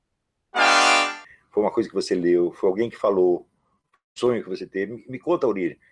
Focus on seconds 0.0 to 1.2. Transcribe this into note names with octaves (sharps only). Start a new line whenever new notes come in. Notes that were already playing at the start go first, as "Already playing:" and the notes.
G#3 B3 D4 F#4 F5 G5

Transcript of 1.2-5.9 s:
Foi uma coisa que você leu? Foi alguém que falou? Sonho que você teve? Me, me conta a origem.